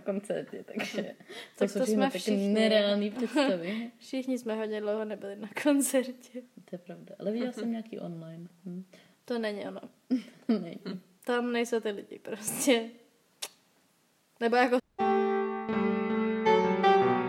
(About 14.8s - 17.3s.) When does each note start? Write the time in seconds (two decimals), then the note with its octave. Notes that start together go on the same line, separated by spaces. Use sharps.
14.99 A3 G4
15.69 A3
15.73 G3
16.10 A3
16.46 F#3 A4
16.64 G3
16.83 G4
17.02 B2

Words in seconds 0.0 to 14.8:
koncertě, takže to tak jsou to jsme všichni. nereální představy. všichni jsme hodně dlouho nebyli na koncertě. To je pravda, ale viděla jsem nějaký online. Hm. To není ono. není. Tam nejsou ty lidi prostě. Nebo jako